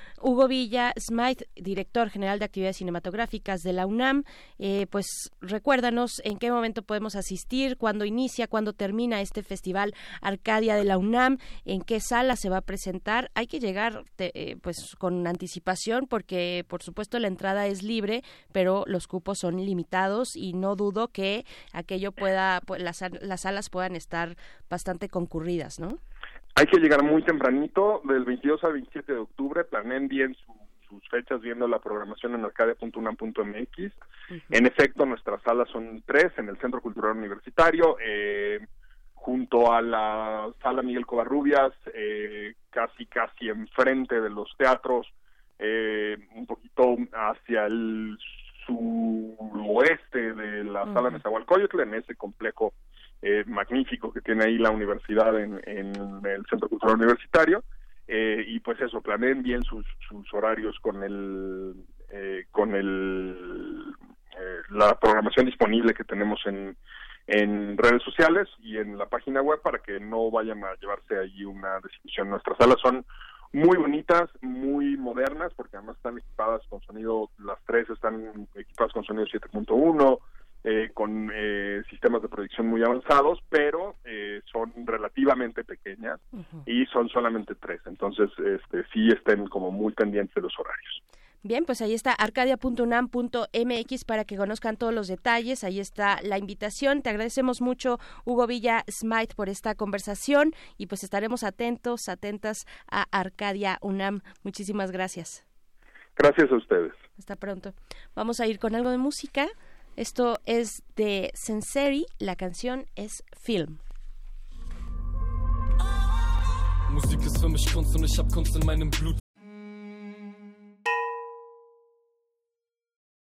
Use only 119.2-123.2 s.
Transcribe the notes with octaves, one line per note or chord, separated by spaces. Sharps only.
G#3
A#4 G#5 B5 A#6 D#7 E7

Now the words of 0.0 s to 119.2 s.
Hugo Villa Smythe, director general de actividades cinematográficas de la UNAM, eh, pues recuérdanos en qué momento podemos asistir, cuándo inicia, cuándo termina este festival Arcadia de la UNAM, en qué sala se va a presentar. Hay que llegar te- eh, pues con anticipación porque por supuesto la entrada es libre, pero los cupos son limitados y no dudo que aquello pueda, pues, las, las salas puedan estar bastante concurridas, ¿no? Hay que llegar muy tempranito, del 22 al 27 de octubre, planeen bien sus fechas viendo la programación en arcadia.unam.mx. En efecto, nuestras salas son tres en el Centro Cultural Universitario, eh, junto a la sala Miguel Covarrubias, eh, casi casi enfrente de los teatros, eh, un poquito hacia el suroeste de la sala de Nezahualcóyotl, en ese complejo eh, magnífico que tiene ahí la universidad en, el Centro Cultural Universitario. Eh, y pues eso, planeen bien sus, sus horarios con el eh, con el la programación disponible que tenemos en, en redes sociales y en la página web para que no vayan a llevarse allí una desilusión. Nuestras salas son muy bonitas, muy modernas, porque además están equipadas con sonido, las tres están equipadas con sonido 7.1, eh, con eh, sistemas de proyección muy avanzados, pero eh, son relativamente pequeñas y son solamente tres. Entonces, este, sí estén como muy pendientes de los horarios. Bien, pues ahí está arcadia.unam.mx para que conozcan todos los detalles. Ahí está la invitación. Te agradecemos mucho, Hugo Villa Smite, por esta conversación y pues estaremos atentos, atentas a Arcadia UNAM. Muchísimas gracias. Gracias a ustedes. Hasta pronto. Vamos a ir con algo de música. Esto es de Senseri, la canción es Film. Ist für mich Kunst und ich hab Kunst in meinem Blut.